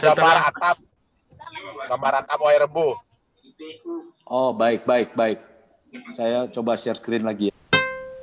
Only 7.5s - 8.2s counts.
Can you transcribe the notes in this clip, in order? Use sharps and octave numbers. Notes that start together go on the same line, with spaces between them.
C5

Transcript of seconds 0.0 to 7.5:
gambar atap. Gambar atap Wairebo. Oh, baik, baik, baik. Saya coba share screen lagi